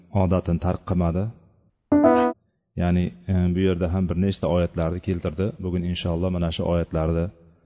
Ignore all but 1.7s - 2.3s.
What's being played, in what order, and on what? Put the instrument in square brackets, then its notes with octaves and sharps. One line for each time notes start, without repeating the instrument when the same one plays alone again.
[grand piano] D4
[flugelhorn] B3 [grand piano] E4